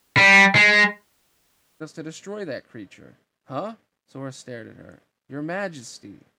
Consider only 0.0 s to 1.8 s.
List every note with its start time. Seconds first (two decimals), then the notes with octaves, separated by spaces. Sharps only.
0.17 G3
0.56 G#3